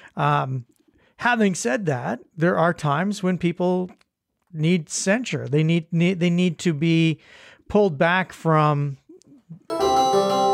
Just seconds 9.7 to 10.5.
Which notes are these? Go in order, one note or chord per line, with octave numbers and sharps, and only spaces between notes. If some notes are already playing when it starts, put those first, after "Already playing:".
Already playing: E4 A4
C4 G4
C4
G3
C4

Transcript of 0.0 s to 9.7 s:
Um, having said that, there are times when people need censure. They need, need they need to be pulled back from